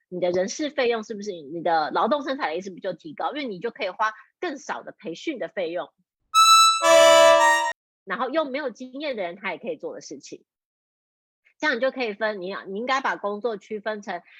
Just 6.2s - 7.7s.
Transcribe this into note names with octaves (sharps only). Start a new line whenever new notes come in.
E6
E4 D5
A#5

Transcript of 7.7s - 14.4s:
然后用没有经验的人他也可以做的事情。这样你就可以分，你你应该把工作区分成